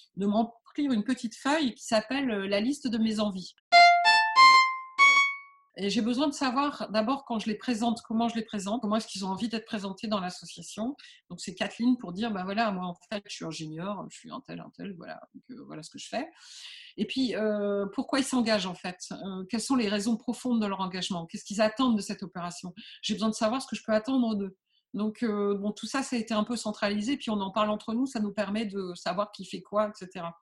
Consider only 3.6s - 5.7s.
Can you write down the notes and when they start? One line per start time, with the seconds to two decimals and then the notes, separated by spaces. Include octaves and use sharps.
3.72 F5
4.05 A5
4.37 C6
4.99 C#6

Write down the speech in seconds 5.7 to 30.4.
Et j'ai besoin de savoir d'abord quand je les présente, comment je les présente, comment est-ce qu'ils ont envie d'être présentés dans l'association. Donc c'est quatre lignes pour dire, ben voilà, moi en fait je suis ingénieur, je suis un tel, un tel, voilà, donc, voilà ce que je fais. Et puis euh, pourquoi ils s'engagent en fait? Quelles sont les raisons profondes de leur engagement? Qu'est-ce qu'ils attendent de cette opération? J'ai besoin de savoir ce que je peux attendre d'eux. Donc, euh, bon, tout ça, ça a été un peu centralisé. Puis on en parle entre nous, ça nous permet de savoir qui fait quoi, etc.